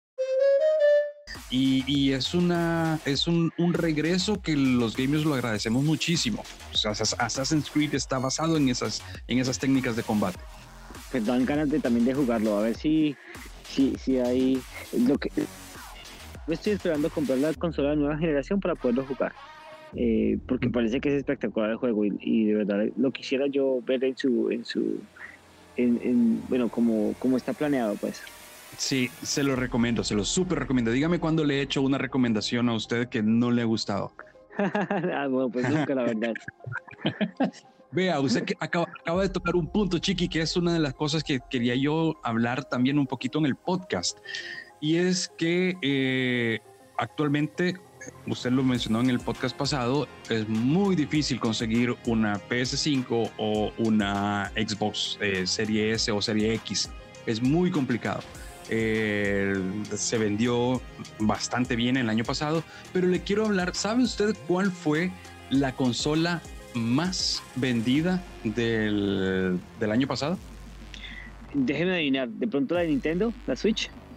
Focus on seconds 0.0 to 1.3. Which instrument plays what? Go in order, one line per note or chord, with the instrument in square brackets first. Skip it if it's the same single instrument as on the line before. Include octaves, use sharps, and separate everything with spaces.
[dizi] C5
C#5
D#5
D5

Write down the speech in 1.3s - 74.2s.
y, es, una, es un, un, regreso que los gamers lo agradecemos muchísimo. Assassin's Creed está basado en esas, en esas técnicas de combate pues dan ganas de, también de jugarlo, a ver si sí, sí hay lo que estoy esperando comprar la consola de nueva generación para poderlo jugar. Eh, porque parece que es espectacular el juego y, de verdad lo quisiera yo ver en su en su en, bueno como, como está planeado pues. Sí se lo recomiendo se lo súper recomiendo. Dígame cuando le he hecho una recomendación a usted que no le ha gustado. Ah, bueno pues nunca la verdad Vea, usted que acaba, de tocar un punto, Chiqui, que es una de las cosas que quería yo hablar también un poquito en el podcast. Y es que eh, actualmente, usted lo mencionó en el podcast pasado, es muy difícil conseguir una PS5 o una Xbox eh, Serie S o Serie X. Es muy complicado. Eh, se vendió bastante bien el año pasado, pero le quiero hablar, ¿sabe usted cuál fue la consola más vendida del, año pasado? Déjeme adivinar, ¿de pronto la de Nintendo, la Switch?